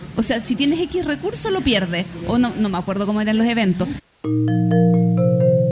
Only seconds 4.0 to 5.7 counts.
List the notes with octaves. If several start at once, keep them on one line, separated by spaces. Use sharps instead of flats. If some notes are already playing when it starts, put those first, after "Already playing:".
A#2 D#4
F3
F3 A#4
A#2
C3 C5
D#3 C5